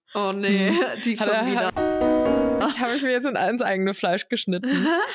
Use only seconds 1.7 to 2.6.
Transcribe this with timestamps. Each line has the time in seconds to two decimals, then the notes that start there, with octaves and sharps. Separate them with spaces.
1.76 D#4 F#4
2.01 B3 D#4
2.25 A#3 C#4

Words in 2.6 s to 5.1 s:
Habe ich, hab ich mir jetzt ins eigene Fleisch geschnitten.